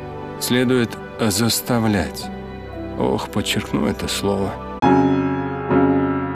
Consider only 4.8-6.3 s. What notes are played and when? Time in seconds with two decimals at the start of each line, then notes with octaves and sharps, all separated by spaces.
4.82 F2 C#3 F#3 G#5
5.69 F2 C#3 F#3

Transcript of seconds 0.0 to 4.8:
Следует заставлять. Ох, подчеркну это слово–